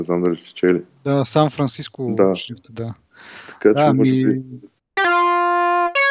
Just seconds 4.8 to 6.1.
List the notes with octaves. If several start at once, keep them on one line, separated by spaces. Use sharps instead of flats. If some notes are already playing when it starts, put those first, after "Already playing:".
G4
F4
C#5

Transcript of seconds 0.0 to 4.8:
Не знам дали сте чели. Да, Сан Франциско Да. шрифта, да. Така че, Да, може ми, би,